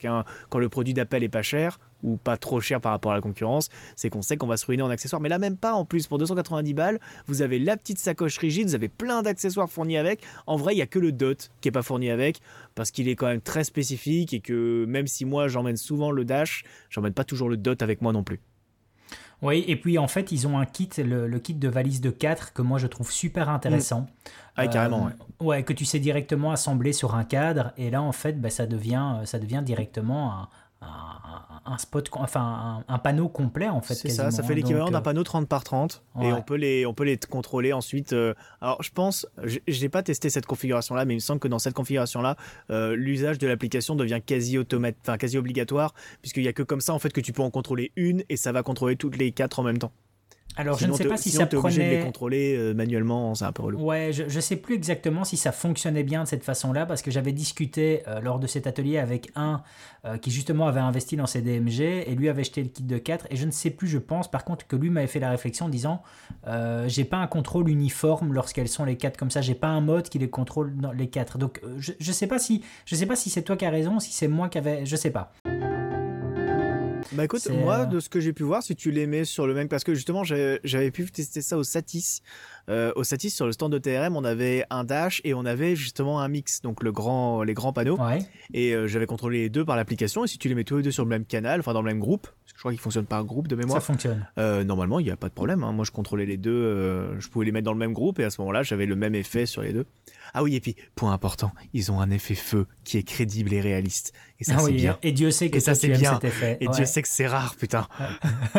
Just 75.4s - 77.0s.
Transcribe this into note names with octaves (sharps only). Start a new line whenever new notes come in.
C3 F4
C3 G4
F4
C3 G4
C3 G4
G3
C3
G3 F4
G4
D#3
F4
C3 G4
C3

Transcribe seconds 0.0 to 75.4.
hein. Quand le produit d'appel est pas cher, ou pas trop cher par rapport à la concurrence, c'est qu'on sait qu'on va se ruiner en accessoires. Mais là, même pas. En plus, pour 290 balles, vous avez la petite sacoche rigide, vous avez plein d'accessoires fournis avec. En vrai, il y a que le dot qui est pas fourni avec, parce qu'il est quand même très spécifique et que même si moi, j'emmène souvent le dash, j'emmène pas toujours le dot avec moi non plus. Oui, et puis en fait, ils ont un kit, le, le kit de valise de 4 que moi je trouve super intéressant. Ah, carrément, Euh, ouais, que tu sais directement assembler sur un cadre, et là en fait, bah, ça, devient, ça devient directement un, un, un spot, enfin un, un panneau complet en fait. C'est ça, ça fait l'équivalent d'un euh, panneau 30 par 30 et on peut les on peut les contrôler ensuite. euh, alors je pense, je j'ai pas testé cette configuration là, mais il me semble que dans cette configuration là, l'usage de l'application devient quasi automatique, enfin quasi obligatoire, puisqu'il y a que comme ça en fait que tu peux en contrôler une et ça va contrôler toutes les quatre en même temps. Alors Sinon, je ne sais pas si sinon, ça t'es obligé de les prenait. contrôler euh, manuellement, c'est un peu relou. Ouais, je, je sais plus exactement si ça fonctionnait bien de cette façon-là parce que j'avais discuté euh, lors de cet atelier avec un euh, qui justement avait investi dans ses DMG et lui avait acheté le kit de 4 et je ne sais plus, je pense par contre que lui m'avait fait la réflexion en disant j'ai pas un contrôle uniforme lorsqu'elles sont les 4 comme ça, j'ai pas un mode qui les contrôle dans les 4. Donc je, je sais pas si je sais pas si c'est toi qui as raison, si c'est moi qui avais, je sais pas.